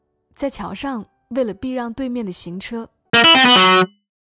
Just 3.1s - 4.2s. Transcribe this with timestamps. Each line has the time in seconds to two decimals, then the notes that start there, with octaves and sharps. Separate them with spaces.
3.14 A#3
3.24 E4
3.35 C4
3.45 B3
3.56 F#3